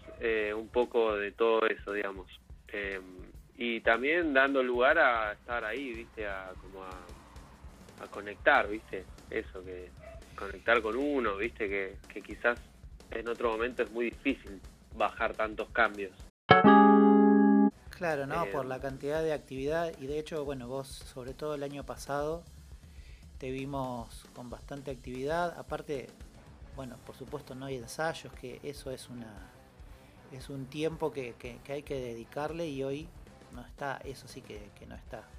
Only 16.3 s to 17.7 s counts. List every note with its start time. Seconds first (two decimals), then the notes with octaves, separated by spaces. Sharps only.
16.51 F#3 A4 C#5 F#5
16.64 G#3 C#4 G4 G#4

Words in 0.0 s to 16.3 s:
eh, un poco de todo eso, digamos. Eh, y también dando lugar a estar ahí, ¿viste? A, como a, a conectar, ¿viste? Eso, que conectar con uno, ¿viste? Que, que quizás en otro momento es muy difícil bajar tantos cambios.